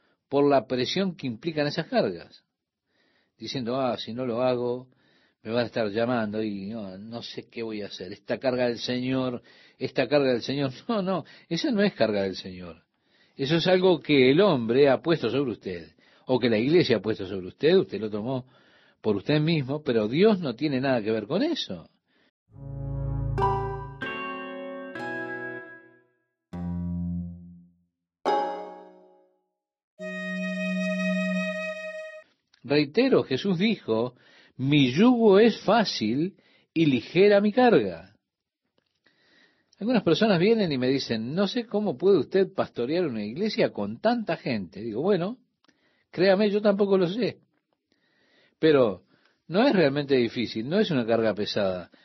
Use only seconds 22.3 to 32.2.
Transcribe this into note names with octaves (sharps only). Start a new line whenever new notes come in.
A1 A2 C#3
G4 B5
F#3 A3 C4 C#5
B2 E4 G#5
F2
F#3 D#4 G#4
F#3 D#5